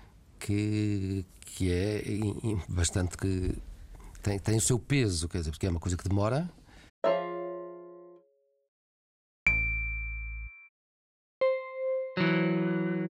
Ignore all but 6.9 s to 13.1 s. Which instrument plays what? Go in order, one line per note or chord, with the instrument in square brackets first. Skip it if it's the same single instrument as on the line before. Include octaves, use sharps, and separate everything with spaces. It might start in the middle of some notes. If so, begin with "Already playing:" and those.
[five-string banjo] F3 F4 E5 [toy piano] G#4 C#5
[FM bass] A1 [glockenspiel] D7
[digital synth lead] C5
[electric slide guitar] E3 F#3